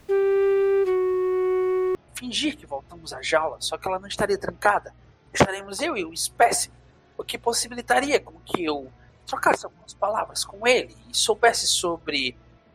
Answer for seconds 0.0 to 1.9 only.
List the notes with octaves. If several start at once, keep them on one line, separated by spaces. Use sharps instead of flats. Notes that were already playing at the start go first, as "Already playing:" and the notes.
G4
F#4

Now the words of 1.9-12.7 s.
fingir que voltamos à jaula, só que ela não estaria trancada. Estaremos eu e o espécie, o que possibilitaria com que eu trocasse algumas palavras com ele e soubesse sobre